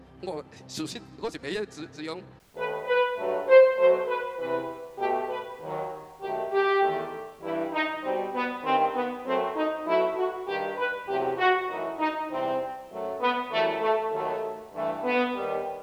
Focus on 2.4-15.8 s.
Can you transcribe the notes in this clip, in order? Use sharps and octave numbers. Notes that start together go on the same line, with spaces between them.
D#2 D#3 A3 B4
B4
G2 F#3 A3
C5
B2 F#3 A3 C5
B4
E2 C3 E3 B4
B2 A3 G4
B4
D#2 D#3 F#3
F#2 D#3 A3 G4
G4
E2 D#3 A3
G2 E3 G3 E4
D#4
B2 G3 C4
B3
G2 D#3 G3 C4
B3
F#2 F#3 A3 C4
D#4
B2 F#3 A3 E4
F#4
G2 D#3 G3 G4
B4
E2 C3 F#3 A3 G4
F#4
F#2 E3 A3 D#4
D#4
E2 C3 E3 G3 C4
F#2 F#3 A3
B3
F#2 E3 G3 A3
A3
D#2 D#3 F#3 A3
G2 E3 A3
B3
D#2 D#3 G3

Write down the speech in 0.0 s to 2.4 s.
我事实我是袂晓只只用